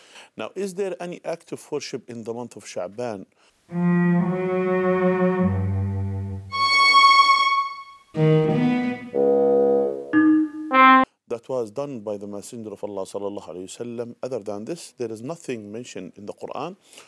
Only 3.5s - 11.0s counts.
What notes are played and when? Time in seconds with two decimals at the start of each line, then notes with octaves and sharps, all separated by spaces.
3.72 F3
4.23 F#3
5.45 G2
6.57 C#6
8.16 D#3
8.51 B3
9.14 C#2
10.13 D#4
10.72 C4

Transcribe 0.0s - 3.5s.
Now, is there any act of worship in the month of Sha'ban